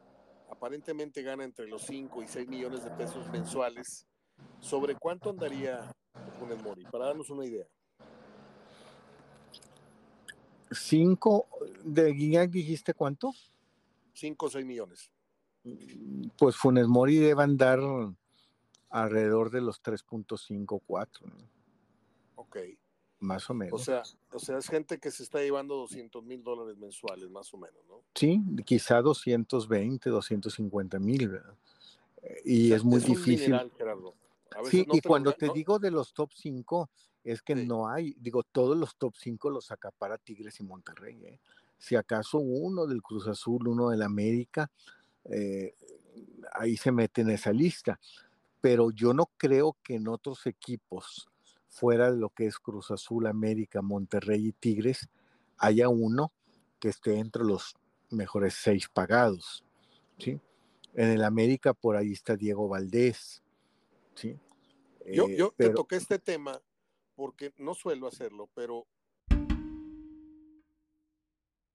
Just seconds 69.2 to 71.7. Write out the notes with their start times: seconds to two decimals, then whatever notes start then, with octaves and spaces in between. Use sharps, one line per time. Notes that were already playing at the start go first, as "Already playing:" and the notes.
69.31 D4
69.50 D#4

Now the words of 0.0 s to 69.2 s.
aparentemente gana entre los 5 y 6 millones de pesos mensuales, ¿sobre cuánto andaría Funes Mori? Para darnos una idea. Cinco, de Guiñac dijiste cuánto? Cinco o seis millones. Pues Funes Mori debe andar alrededor de los 3.54. Ok. Más o menos. O sea, o sea, es gente que se está llevando 200 mil dólares mensuales, más o menos, ¿no? Sí, quizá 220, 250 mil, ¿verdad? Y es muy difícil. sí, y cuando te digo de los top 5, es que no hay, digo, todos los top 5 los acapara Tigres y Monterrey. ¿eh? Si acaso uno del Cruz Azul, uno del América, eh, ahí se mete en esa lista. Pero yo no creo que en otros equipos, fuera de lo que es Cruz Azul, América, Monterrey y Tigres, haya uno que esté entre los mejores seis pagados. ¿sí? En el América por ahí está Diego Valdés. ¿sí? yo, yo eh, te toqué este tema porque no suelo hacerlo, pero